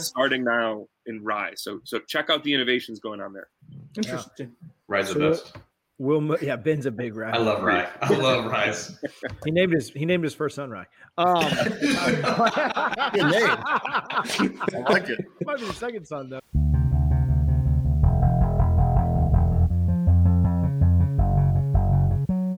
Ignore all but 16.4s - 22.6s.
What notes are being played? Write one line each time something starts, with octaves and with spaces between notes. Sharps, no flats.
D2
C3
D2
C3
D2
C3
D2
D2
E1
E1
E1
E1
E1
E1
D2
E1
F2
F2
F3
F2
F2
F2
C#3
F2
C#3
F#1
C#3
C#3
F#1
C#3
C#3
F#3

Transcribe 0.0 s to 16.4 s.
it's starting now in rye. So so check out the innovations going on there. Interesting. Rye's the So- best. Will mo- yeah, Ben's a big rye. I love rye. I love ryes. He named his he named his first son Rye. Um, Good name. I like it. Might be the second son though.